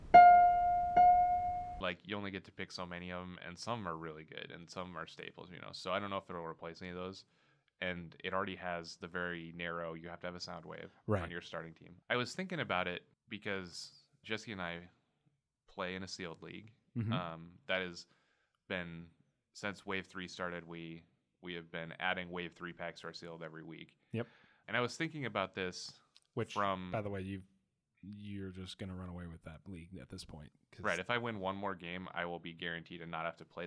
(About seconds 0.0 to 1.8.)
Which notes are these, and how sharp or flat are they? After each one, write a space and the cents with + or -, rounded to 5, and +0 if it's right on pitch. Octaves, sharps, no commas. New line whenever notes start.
F5 +25
F5 +45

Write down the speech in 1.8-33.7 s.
Like you only get to pick so many of them, and some are really good, and some are staples. You know, so I don't know if it'll replace any of those. And it already has the very narrow. You have to have a sound wave Right. on your starting team. I was thinking about it because Jesse and I play in a sealed league. Mhm. Um, that has been since Wave Three started. We we have been adding Wave Three packs to our sealed every week. Yep. And I was thinking about this. Which, from- by the way, you you're just gonna run away with that league at this point. Right. If I win one more game, I will be guaranteed to not have to play